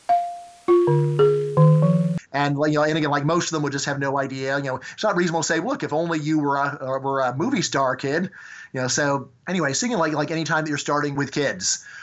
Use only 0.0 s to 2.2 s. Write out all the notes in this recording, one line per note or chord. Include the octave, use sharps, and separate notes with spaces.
F5
F4
D3
G#4
D#3
F3